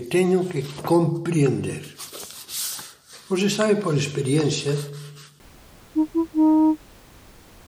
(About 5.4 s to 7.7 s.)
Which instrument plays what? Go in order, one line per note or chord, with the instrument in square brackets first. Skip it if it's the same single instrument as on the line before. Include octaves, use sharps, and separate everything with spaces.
[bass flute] D#4
E4
D#4